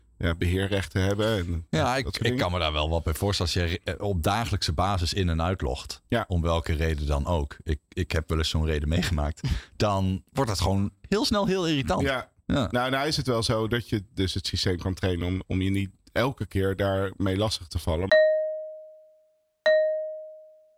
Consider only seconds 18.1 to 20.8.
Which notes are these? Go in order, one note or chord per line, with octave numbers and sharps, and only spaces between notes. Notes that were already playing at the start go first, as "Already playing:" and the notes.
D#5
D#5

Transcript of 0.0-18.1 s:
ja, beheerrechten hebben. En ja, ik, ik kan me daar wel wat bij voorstellen. Als je op dagelijkse basis in en uitlogt, ja. om welke reden dan ook. Ik, ik heb wel eens zo'n reden meegemaakt. Dan wordt dat gewoon heel snel heel irritant. Ja, ja. Nou, nou is het wel zo dat je dus het systeem kan trainen om, om je niet elke keer daarmee lastig te vallen.